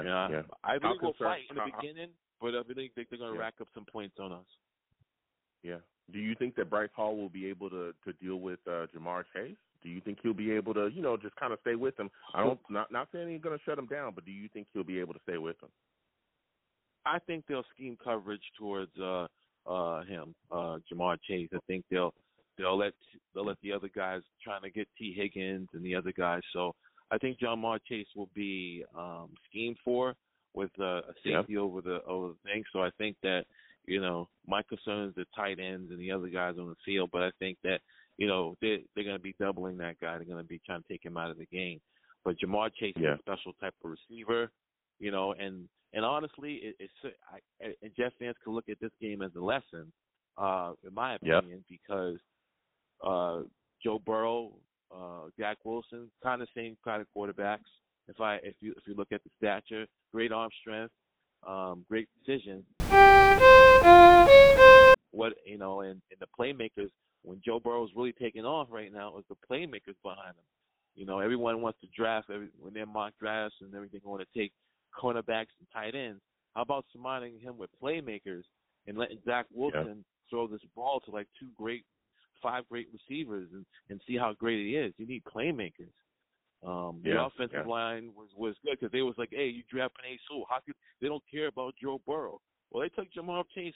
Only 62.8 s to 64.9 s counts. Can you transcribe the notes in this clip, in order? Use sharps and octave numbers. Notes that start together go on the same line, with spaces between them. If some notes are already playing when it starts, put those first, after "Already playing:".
G4
C5
F4
C#5
C5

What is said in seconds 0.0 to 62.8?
Yeah, yeah. I believe we'll fight in the beginning, but I think they- they're going to Yeah. rack up some points on us. Yeah. Do you think that Bryce Hall will be able to to deal with uh, Ja'Marr Chase? Do you think he'll be able to, you know, just kind of stay with him? I don't not not saying he's going to shut him down, but do you think he'll be able to stay with him? I think they'll scheme coverage towards uh uh him, uh Ja'Marr Chase. I think they'll they'll let they'll let the other guys trying to get Tee Higgins and the other guys. So I think Ja'Marr Chase will be um schemed for with uh, a safety Yep. over the over the thing. So I think that you know my concern is the tight ends and the other guys on the field, but I think that you know they they're going to be doubling that guy. They're going to be trying to take him out of the game. But Ja'Marr Chase Yeah. is a special type of receiver, you know, and and honestly, it, it's I, and Jeff fans could look at this game as a lesson, uh, in my Yep. opinion, because uh, Joe Burrow, uh, Zach Wilson, kind of same kind of quarterbacks. If I if you if you look at the stature, great arm strength, um, great precision.